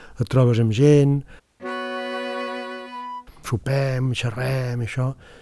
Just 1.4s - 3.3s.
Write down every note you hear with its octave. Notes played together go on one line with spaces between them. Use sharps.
B3 F#4 B4 C#5
B5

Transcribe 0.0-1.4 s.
et trobes amb gent,